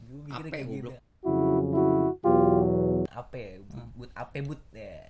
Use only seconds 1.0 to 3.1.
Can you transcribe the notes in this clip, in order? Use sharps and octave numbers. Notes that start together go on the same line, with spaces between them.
F2 C#3 F#3 E4 F#4
E4 F#4
E2 B2 F#3 F4 G4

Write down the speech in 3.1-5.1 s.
Ape boot, boot ape boot ya.